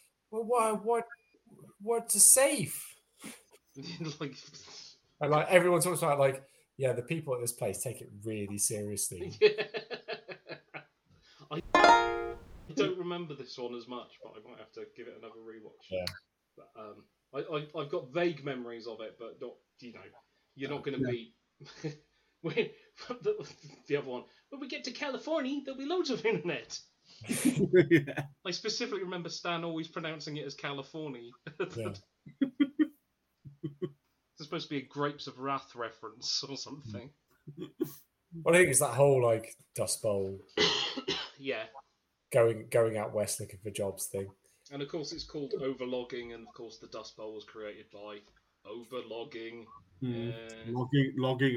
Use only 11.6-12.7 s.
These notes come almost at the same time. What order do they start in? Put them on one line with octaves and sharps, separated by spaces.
F4 G#4 F5 A#4